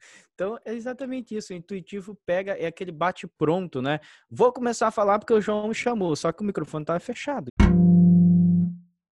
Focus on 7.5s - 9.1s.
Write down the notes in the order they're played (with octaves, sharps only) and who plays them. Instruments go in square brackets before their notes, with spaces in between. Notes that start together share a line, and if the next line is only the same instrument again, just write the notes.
[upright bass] G2 F3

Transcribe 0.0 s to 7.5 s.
Então é exatamente isso. O intuitivo pega, é aquele bate-pronto, né? Vou começar a falar porque o João me chamou, só que o microfone estava fechado.